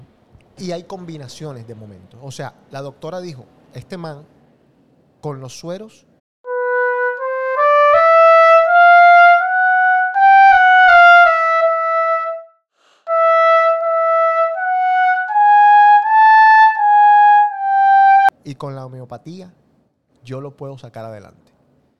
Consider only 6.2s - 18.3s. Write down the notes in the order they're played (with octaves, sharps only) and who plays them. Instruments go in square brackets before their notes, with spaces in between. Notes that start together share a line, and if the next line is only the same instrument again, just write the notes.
[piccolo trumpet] B4
C5
D5
E5
F5
F#5
G5
F#5
F5
E5
E5
E5
E5
F#5
G#5
A5
G#5
G5